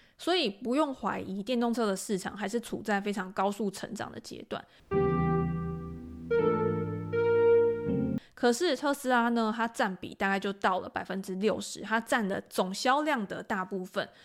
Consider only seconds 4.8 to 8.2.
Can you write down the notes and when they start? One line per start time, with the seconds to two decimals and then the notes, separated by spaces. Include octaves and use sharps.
4.91 D#2 C#3 E3 G3 B3 G4
6.31 A#4
6.39 G#2 E3 A3 D4 F4 A4
7.13 A#4
7.86 F2 C#3 F#3 A3 C4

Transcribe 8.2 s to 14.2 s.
可是特斯拉呢，它占比大概就到了百分之六十，它占了总销量的大部分。